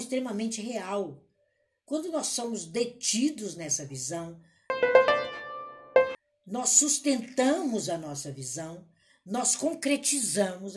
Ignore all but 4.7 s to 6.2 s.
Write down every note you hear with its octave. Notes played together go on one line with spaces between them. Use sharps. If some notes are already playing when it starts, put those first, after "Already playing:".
Already playing: C5
B4
C5
D5
C5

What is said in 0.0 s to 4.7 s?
extremamente real. Quando nós somos detidos nessa visão,